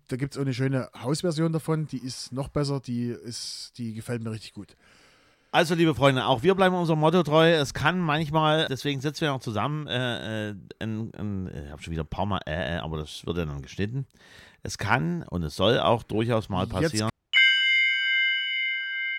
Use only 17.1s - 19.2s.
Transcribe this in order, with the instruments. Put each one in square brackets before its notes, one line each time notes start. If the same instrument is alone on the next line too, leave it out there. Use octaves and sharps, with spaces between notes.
[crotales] G6 C7 C#7 F#7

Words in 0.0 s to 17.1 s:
da gibt es auch eine schöne Hausversion davon, die ist noch besser, die ist, die gefällt mir richtig gut. Also, liebe Freunde, auch wir bleiben unserem Motto treu. Es kann manchmal, deswegen sitzen wir noch zusammen, äh, äh, ein, ein, ich habe schon wieder ein paar Mal, äh, äh, aber das wird ja dann geschnitten. Es kann und es soll auch durchaus mal passieren. Jetzt